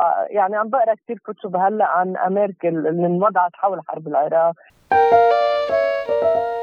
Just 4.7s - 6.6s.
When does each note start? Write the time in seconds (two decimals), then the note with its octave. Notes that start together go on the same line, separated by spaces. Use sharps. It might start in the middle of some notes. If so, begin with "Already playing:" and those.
4.92 A#4 G5
5.12 F5
5.31 D5
5.69 C#5 E5
6.09 A#4 D5
6.22 E5
6.35 F5